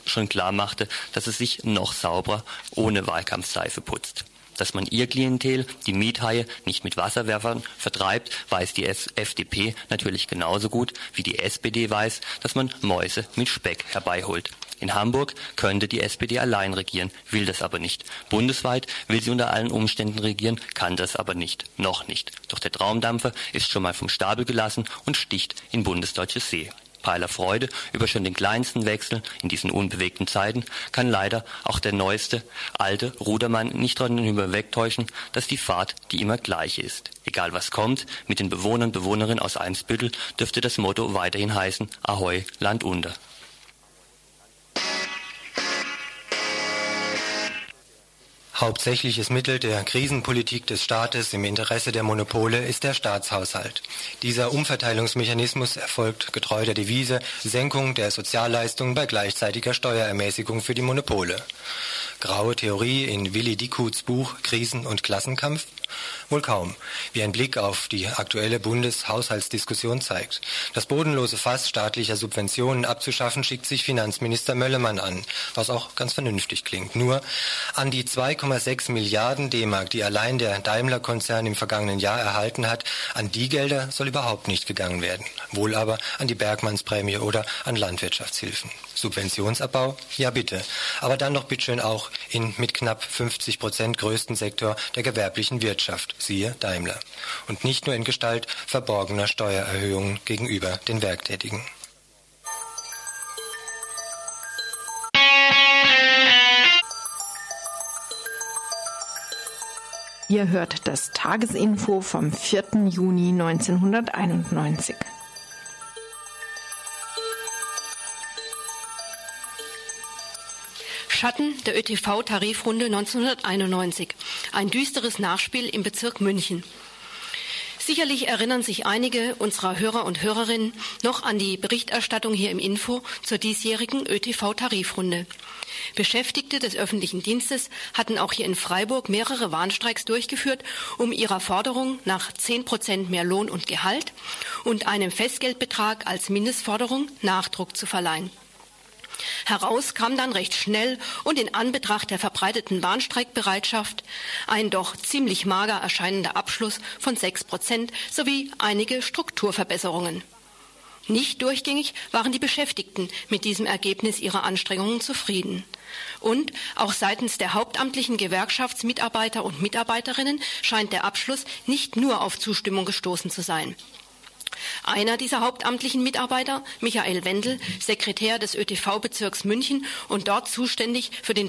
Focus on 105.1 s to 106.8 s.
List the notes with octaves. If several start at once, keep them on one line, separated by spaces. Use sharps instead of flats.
C#4
C#4
C#4
C4
B3
F4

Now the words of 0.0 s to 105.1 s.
schon klar machte, dass es sich noch sauberer ohne Wahlkampfseife putzt. Dass man ihr Klientel, die Miethaie, nicht mit Wasserwerfern vertreibt, weiß die FDP natürlich genauso gut, wie die SPD weiß, dass man Mäuse mit Speck herbeiholt. In Hamburg könnte die SPD allein regieren, will das aber nicht. Bundesweit will sie unter allen Umständen regieren, kann das aber nicht. Noch nicht. Doch der Traumdampfer ist schon mal vom Stapel gelassen und sticht in bundesdeutsche See. Peiler Freude über schon den kleinsten Wechsel in diesen unbewegten Zeiten kann leider auch der neueste, alte Rudermann nicht darüber wegtäuschen, dass die Fahrt die immer gleiche ist. Egal was kommt, mit den Bewohnern und Bewohnerinnen aus Eimsbüttel dürfte das Motto weiterhin heißen Ahoi, Land unter. Hauptsächliches Mittel der Krisenpolitik des Staates im Interesse der Monopole ist der Staatshaushalt. Dieser Umverteilungsmechanismus erfolgt getreu der Devise Senkung der Sozialleistungen bei gleichzeitiger Steuerermäßigung für die Monopole. Graue Theorie in Willi Dickuts Buch Krisen und Klassenkampf? Wohl kaum, wie ein Blick auf die aktuelle Bundeshaushaltsdiskussion zeigt. Das bodenlose Fass staatlicher Subventionen abzuschaffen, schickt sich Finanzminister Möllemann an, was auch ganz vernünftig klingt. Nur an die 2,6 Milliarden D-Mark, die allein der Daimler-Konzern im vergangenen Jahr erhalten hat, an die Gelder soll überhaupt nicht gegangen werden. Wohl aber an die Bergmannsprämie oder an Landwirtschaftshilfen. Subventionsabbau? Ja bitte. Aber dann doch bitteschön auch in mit knapp 50 Prozent größten Sektor der gewerblichen. Wirtschaft, siehe Daimler, und nicht nur in Gestalt verborgener Steuererhöhungen gegenüber den Werktätigen.